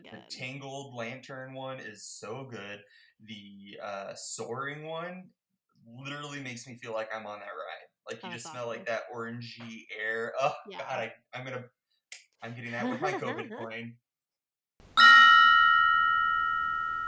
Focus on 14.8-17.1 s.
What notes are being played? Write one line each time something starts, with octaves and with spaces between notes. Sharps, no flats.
E6 F6 A#6 F#7